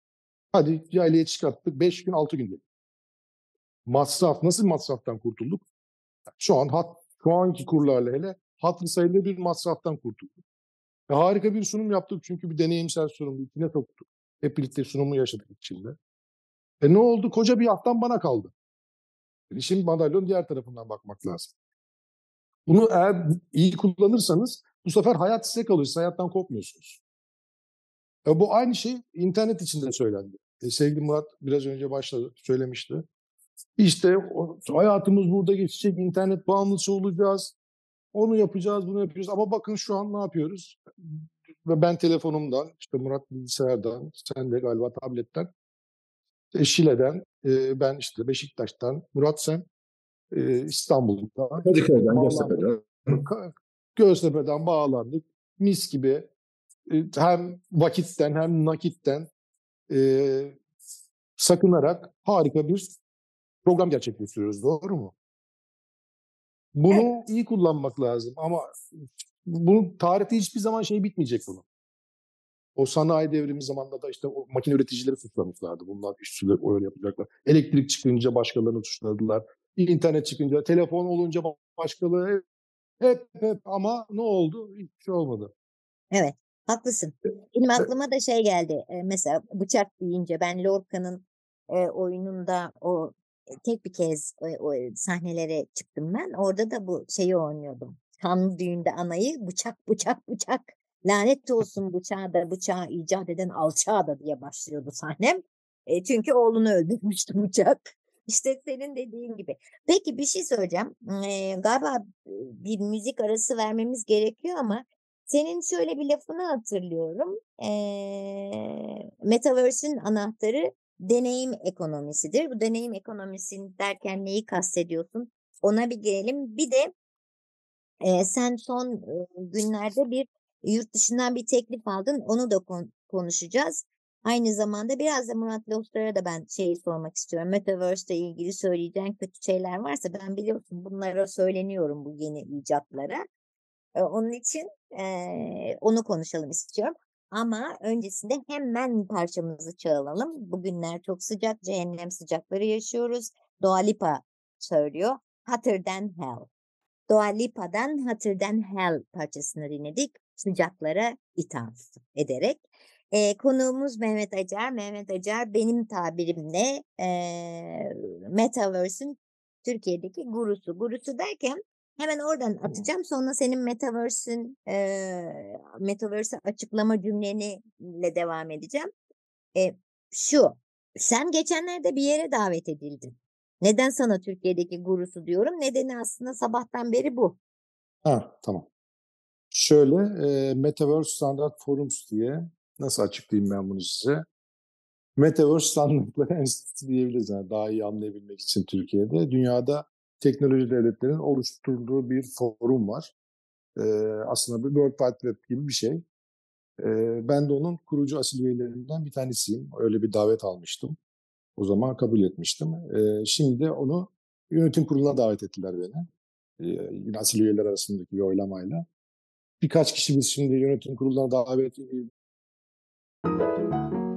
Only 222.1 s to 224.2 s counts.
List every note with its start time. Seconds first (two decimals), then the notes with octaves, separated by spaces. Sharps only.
223.24 F2 G#2 A#4 D#6
223.38 E4 G#4 A4 B4 D5 E5
223.57 F3 G#3 E4
223.70 D2 E4 F#5
223.91 F#3 A#3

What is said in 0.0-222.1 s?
Hadi yaylaya çıkarttık. Beş gün, altı gün diyelim. Masraf, nasıl masraftan kurtulduk? Şu an hat, şu anki kurlarla hele hatırı sayılı bir masraftan kurtulduk. E, harika bir sunum yaptık çünkü bir deneyimsel sunum içine soktuk. Hep birlikte sunumu yaşadık içinde. E ne oldu? Koca bir haftan bana kaldı. Yani şimdi madalyonun diğer tarafından bakmak lazım. Bunu eğer iyi kullanırsanız bu sefer hayat size kalır. Siz hayattan kopmuyorsunuz. E bu aynı şey internet için de söylendi. E sevgili Murat biraz önce başladı, söylemişti. İşte hayatımız burada geçecek, internet bağımlısı olacağız. Onu yapacağız, bunu yapıyoruz. Ama bakın şu an ne yapıyoruz? Ve ben telefonumdan, işte Murat bilgisayardan, sen de galiba tabletten, e, Şile'den, e, ben işte Beşiktaş'tan, Murat sen e, İstanbul'dan. Kadıköy'den, Göztepe'den. Göztepe'den bağlandık. Mis gibi hem vakitten hem nakitten e, sakınarak harika bir program gerçekleştiriyoruz. Doğru mu? Bunu evet. iyi kullanmak lazım ama bu tarihte hiçbir zaman şey bitmeyecek bunu. O sanayi devrimi zamanında da işte o makine üreticileri suçlamışlardı. Bunlar işçiler öyle yapacaklar. Elektrik çıkınca başkalarını suçladılar. İnternet çıkınca, telefon olunca başkaları hep hep ama ne oldu? Hiçbir şey olmadı. Evet, haklısın. Benim aklıma da şey geldi. Mesela bıçak deyince ben Lorca'nın oyununda o tek bir kez o, o sahnelere çıktım ben. Orada da bu şeyi oynuyordum. Kanlı düğünde anayı bıçak bıçak bıçak lanet olsun bıçağı da bıçağı icat eden alçağı da diye başlıyordu sahnem. E, çünkü oğlunu öldürmüştü bıçak. İşte senin dediğin gibi. Peki bir şey söyleyeceğim. Ee, galiba bir müzik arası vermemiz gerekiyor ama senin şöyle bir lafını hatırlıyorum. Ee, Metaverse'ün anahtarı deneyim ekonomisidir. Bu deneyim ekonomisini derken neyi kastediyorsun? Ona bir gelelim. Bir de e, sen son e, günlerde bir yurt dışından bir teklif aldın. Onu da kon- konuşacağız. Aynı zamanda biraz da Murat Lostar'a da ben şeyi sormak istiyorum. Metaverse ile ilgili söyleyeceğin kötü şeyler varsa ben biliyorsun bunlara söyleniyorum bu yeni icatlara. E, onun için e, onu konuşalım istiyorum. Ama öncesinde hemen parçamızı çalalım. Bugünler çok sıcak, cehennem sıcakları yaşıyoruz. Dua Lipa söylüyor. Hotter Than Hell. Dua Lipa'dan Hotter Than Hell parçasını dinledik. Sıcaklara ithaf ederek. E, konuğumuz Mehmet Acar. Mehmet Acar benim tabirimle e, Metaverse'ün Türkiye'deki gurusu. Gurusu derken hemen oradan atacağım. Sonra senin Metaverse'ün e, Metaverse açıklama cümleniyle devam edeceğim. E, şu, sen geçenlerde bir yere davet edildin. Neden sana Türkiye'deki gurusu diyorum? Nedeni aslında sabahtan beri bu. Ha, tamam. Şöyle, e, Metaverse Standard Forums diye Nasıl açıklayayım ben bunu size? Metaverse standartları enstitüsü diyebiliriz. Yani daha iyi anlayabilmek için Türkiye'de. Dünyada teknoloji devletlerinin oluşturduğu bir forum var. Ee, aslında bir World Wide Web gibi bir şey. Ee, ben de onun kurucu asil üyelerinden bir tanesiyim. Öyle bir davet almıştım. O zaman kabul etmiştim. Ee, şimdi onu yönetim kuruluna davet ettiler beni. Ee, yine asil üyeler arasındaki bir oylamayla. Birkaç kişi biz şimdi yönetim kuruluna davet